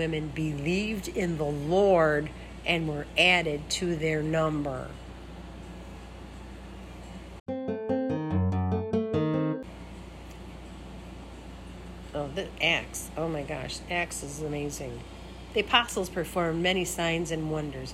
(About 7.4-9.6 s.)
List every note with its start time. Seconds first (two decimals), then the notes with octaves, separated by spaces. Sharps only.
7.48 C4
7.68 A3
7.89 C4
8.10 D#3
8.31 F#2
8.52 F#2
8.72 A3
8.93 A3
9.14 D#3
9.34 C4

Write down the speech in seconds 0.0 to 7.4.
women believed in the Lord and were added to their number.